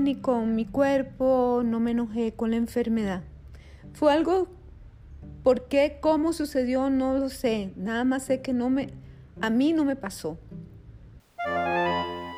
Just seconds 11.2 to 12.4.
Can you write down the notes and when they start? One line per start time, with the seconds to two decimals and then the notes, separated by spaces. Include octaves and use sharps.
11.39 F5
11.44 F2 D5
11.55 F5
11.65 F3 G#5
11.75 A5
11.85 F2 B5
12.06 F2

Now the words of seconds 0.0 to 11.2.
ni con mi cuerpo, no me enojé con la enfermedad. Fue algo, ¿por qué? ¿Cómo sucedió? No lo sé. Nada más sé que no me, a mí no me pasó.